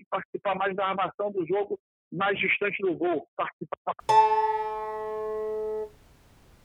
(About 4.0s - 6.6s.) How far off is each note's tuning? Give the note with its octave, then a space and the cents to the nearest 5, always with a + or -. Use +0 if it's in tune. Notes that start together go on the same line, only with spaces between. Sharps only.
A3 -35 A5 +0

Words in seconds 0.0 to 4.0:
de participar mais da armação do jogo, mais distante do gol, participar